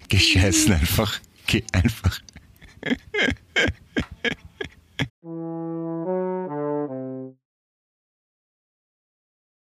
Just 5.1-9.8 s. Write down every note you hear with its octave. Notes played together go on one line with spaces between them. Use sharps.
E3
F#3
D3
C3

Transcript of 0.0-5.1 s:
Gescheißen einfach. Geh einfach.